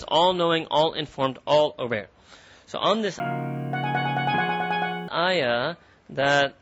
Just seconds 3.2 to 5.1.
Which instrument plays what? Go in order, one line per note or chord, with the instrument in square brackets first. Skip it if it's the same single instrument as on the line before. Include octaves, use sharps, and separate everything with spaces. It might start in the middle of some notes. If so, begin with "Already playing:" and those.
Already playing: [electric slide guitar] C#3 F3 A#3 D#4 F#4 [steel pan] F5
[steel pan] F#5
G#5
F#5
G#5
F#5
G#5
[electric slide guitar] F3 B3 F4 G#4 [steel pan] F#5
[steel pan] G#5
F#5
G#5
F#5